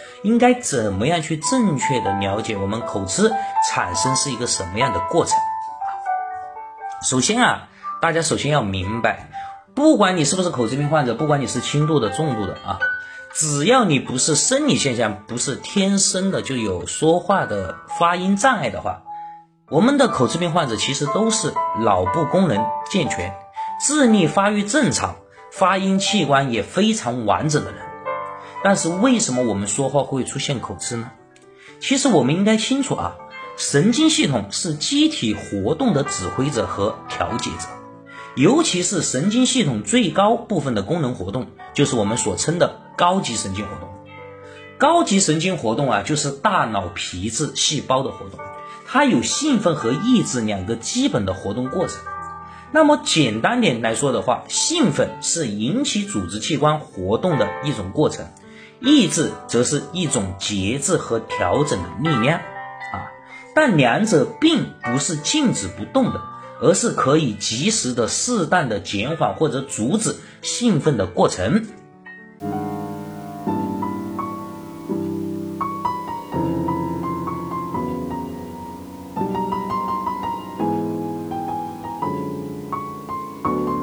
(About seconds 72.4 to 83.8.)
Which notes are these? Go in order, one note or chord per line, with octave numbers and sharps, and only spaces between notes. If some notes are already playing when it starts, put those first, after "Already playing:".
Already playing: G2 D#3 G#3 F5
F#5
A1 G2 E3 G3 A#3 A5
B5
C#6
G2 E3 G3
C#6
B5
A#5
F1 F2 C#3 E3 A#5
B5
C6
C#6
C6
F#1 E2 C#3 F#3 B3 B5
A#5
B1 B2 G3 A5
A#5
B5
C6
C6
B5
A#5
G#2 E3 G#3 B3 G#5
G5
G#5
A#5
F#2 D3 F3 G#3 C#4 B5
C#6
C6
D2 D3 F#3 B3 D4 C#6
C6